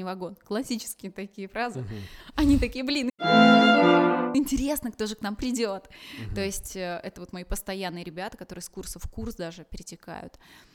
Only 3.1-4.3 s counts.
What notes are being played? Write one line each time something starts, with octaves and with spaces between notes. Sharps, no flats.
E3 A3 C4 F5
F3 B3 D4